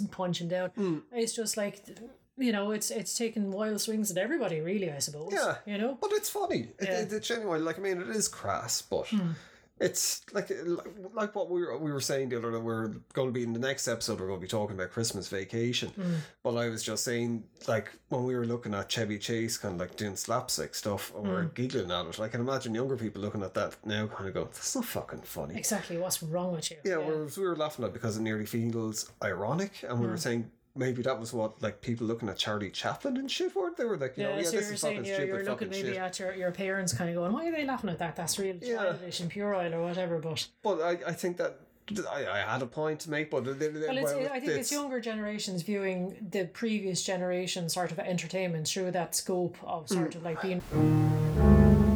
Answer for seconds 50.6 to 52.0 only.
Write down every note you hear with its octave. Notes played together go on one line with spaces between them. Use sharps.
A#2 D#3
G1 D2 G#3 A3